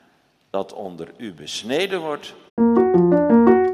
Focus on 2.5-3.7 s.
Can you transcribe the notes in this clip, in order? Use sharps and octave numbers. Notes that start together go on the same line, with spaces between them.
A#3
F#4
F3
D4
A#3
F#4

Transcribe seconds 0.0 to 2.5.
dat onder u besneden wordt